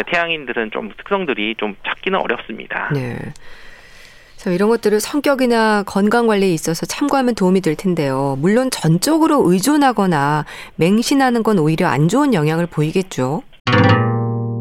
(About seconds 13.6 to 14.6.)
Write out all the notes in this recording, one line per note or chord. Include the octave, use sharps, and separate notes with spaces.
B2
G#2
F2
G3
A#2